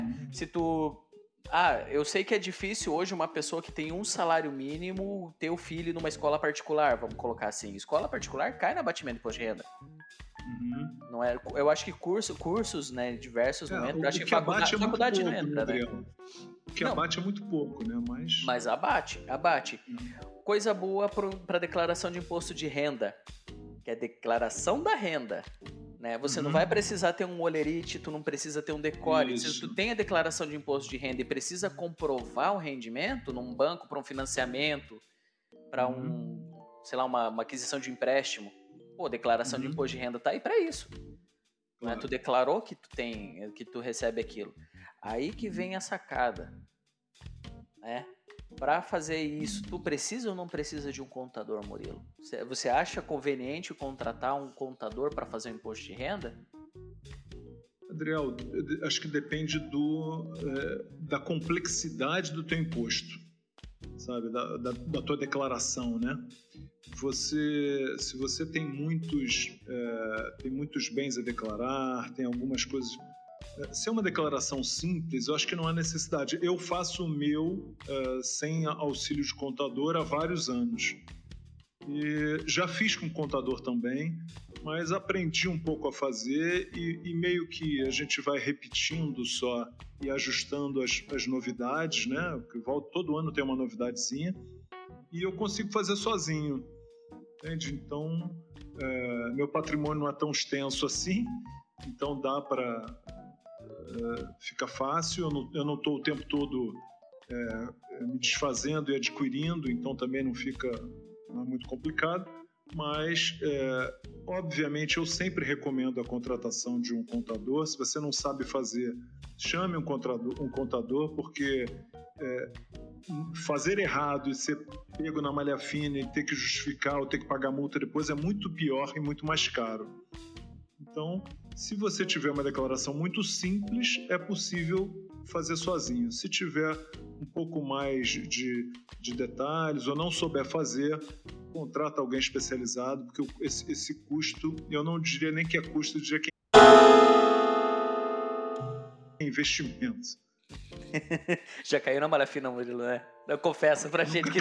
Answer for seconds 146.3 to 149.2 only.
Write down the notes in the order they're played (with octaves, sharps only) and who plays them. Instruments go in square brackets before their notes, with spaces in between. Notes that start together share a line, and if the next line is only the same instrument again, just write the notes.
[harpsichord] A3 B3 C4 F4 G#4 B4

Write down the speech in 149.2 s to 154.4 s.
é investimento. já caiu na malha fina, Murilo, né? Eu confesso pra nunca gente que